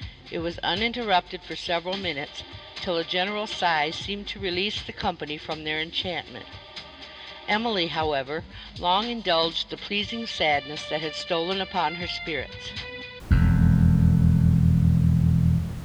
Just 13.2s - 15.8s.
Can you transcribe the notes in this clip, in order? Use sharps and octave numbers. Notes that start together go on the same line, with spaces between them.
E1 F2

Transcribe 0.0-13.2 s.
It was uninterrupted for several minutes, till a general sigh seemed to release the company from their enchantment. Emily, however, long indulged the pleasing sadness that had stolen upon her spirits.